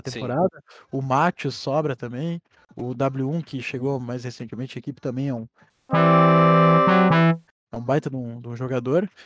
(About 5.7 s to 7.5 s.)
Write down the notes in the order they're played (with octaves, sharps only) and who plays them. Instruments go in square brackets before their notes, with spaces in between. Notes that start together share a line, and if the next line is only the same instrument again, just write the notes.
[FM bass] E3 [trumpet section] C4 G4 D5
[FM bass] F#3
E3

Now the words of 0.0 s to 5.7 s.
temporada. Sim. O Mátio sobra também. O W1, que chegou mais recentemente, a equipe também é um,